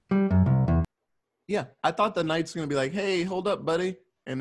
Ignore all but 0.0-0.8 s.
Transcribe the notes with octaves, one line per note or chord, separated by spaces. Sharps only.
G3
F#2
C2
E2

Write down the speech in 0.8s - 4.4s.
Yeah, I thought the knight's gonna be like, "Hey, hold up, buddy," and